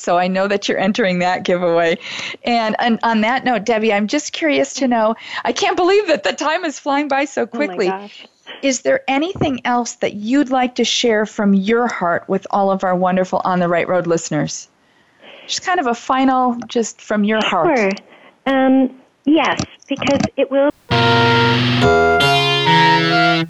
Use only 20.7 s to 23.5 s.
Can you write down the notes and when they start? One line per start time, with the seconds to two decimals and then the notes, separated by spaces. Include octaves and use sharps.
20.92 B2 F4 A#4
21.82 E2 F5
22.21 C#3 F4
22.66 E3 A#5
23.11 F5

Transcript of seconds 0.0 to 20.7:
So I know that you're entering that giveaway. And, and on that note, Debbie, I'm just curious to know, I can't believe that the time is flying by so quickly. Oh is there anything else that you'd like to share from your heart with all of our wonderful On the Right Road listeners? Just kind of a final, just from your heart. Sure. Um, yes, because it will